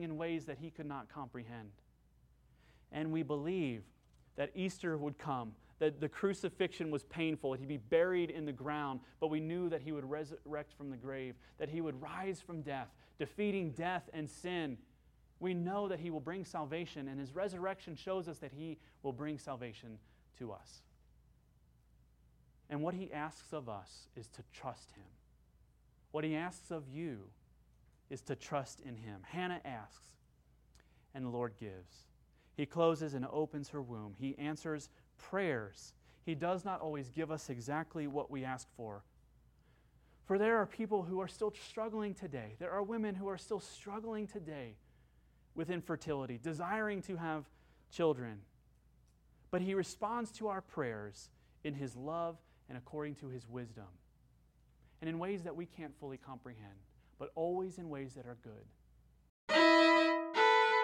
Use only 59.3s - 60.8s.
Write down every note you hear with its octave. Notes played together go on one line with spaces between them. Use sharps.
E4 D#5
A4 B4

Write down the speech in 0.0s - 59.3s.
in ways that he could not comprehend. And we believe that Easter would come, that the crucifixion was painful, that he'd be buried in the ground, but we knew that he would resurrect from the grave, that he would rise from death, defeating death and sin. We know that he will bring salvation, and his resurrection shows us that he will bring salvation to us. And what he asks of us is to trust him. What he asks of you is to trust in him. Hannah asks, and the Lord gives. He closes and opens her womb. He answers prayers. He does not always give us exactly what we ask for. For there are people who are still struggling today. There are women who are still struggling today with infertility, desiring to have children. But He responds to our prayers in His love and according to his wisdom. And in ways that we can't fully comprehend, but always in ways that are good.